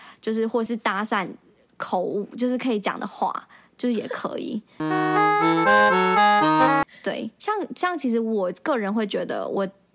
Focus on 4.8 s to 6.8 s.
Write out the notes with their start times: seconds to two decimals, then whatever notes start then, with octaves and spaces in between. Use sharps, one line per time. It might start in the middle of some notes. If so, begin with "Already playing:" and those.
Already playing: D#3
4.90 F#4
5.15 G#4
5.40 E3 A4
5.56 A4
5.65 G#3 C5
5.90 F#3 A4
6.15 G#3 G#4
6.41 D#3 D#4
6.59 C4
6.66 C#4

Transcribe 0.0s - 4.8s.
就是或是搭讪口误，就是可以讲的话，就是也可以。